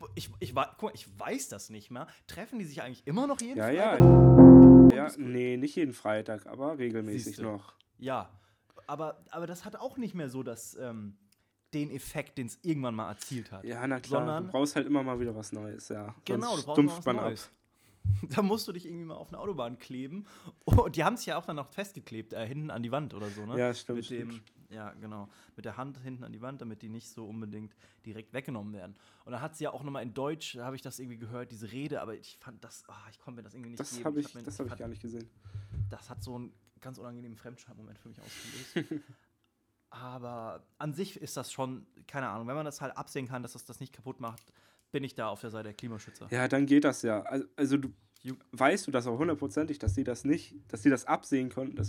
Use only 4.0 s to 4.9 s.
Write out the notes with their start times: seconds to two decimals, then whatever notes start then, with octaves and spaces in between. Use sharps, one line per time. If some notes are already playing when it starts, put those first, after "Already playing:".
Already playing: C2 C3 F3 C4
4.37 C2 C3 F3 C4